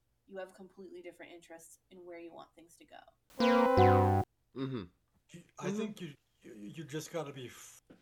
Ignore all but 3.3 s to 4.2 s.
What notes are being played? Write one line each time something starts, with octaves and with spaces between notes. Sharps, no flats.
A#3 C4 B4
G2 F#4 F#5